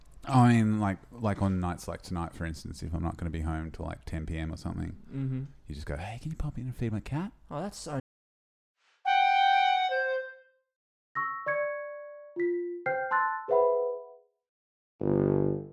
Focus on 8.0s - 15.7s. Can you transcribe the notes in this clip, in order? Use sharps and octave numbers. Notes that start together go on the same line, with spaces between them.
F#5 G5
C5
C#6 E6 A#6
D5 C#6 G#6 C#7
F4 B6
C5 G5 F6 G6 C7
A5 C6 E6 F#6 A6
G#4 B4 C5 E5 F#5 B5
G1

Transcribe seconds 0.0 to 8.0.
I mean, like, like on nights like tonight, for instance, if I'm not going to be home till like 10 p.m. or something, Mm-hmm. you just go, "Hey, can you pop in and feed my cat?" Oh, that's so